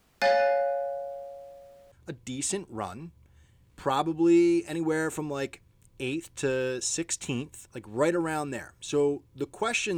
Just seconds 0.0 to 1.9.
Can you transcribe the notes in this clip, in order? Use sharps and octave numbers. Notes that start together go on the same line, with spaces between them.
C#5 F5 G#5 F#6 A6 C7